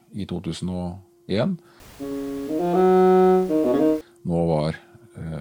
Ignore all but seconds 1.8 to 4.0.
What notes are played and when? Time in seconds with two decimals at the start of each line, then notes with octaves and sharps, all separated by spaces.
2.00 C#3
2.49 D#3
2.60 F3
2.74 F#3
3.49 D#3
3.64 B2
3.73 C#3
3.79 D#3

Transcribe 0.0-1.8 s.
i 2001,